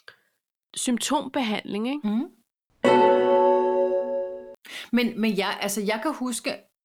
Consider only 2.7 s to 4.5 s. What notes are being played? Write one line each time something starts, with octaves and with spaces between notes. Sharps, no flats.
B3 F#4 A4 C#5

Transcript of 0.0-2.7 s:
Symptombehandling, ikke? Mm.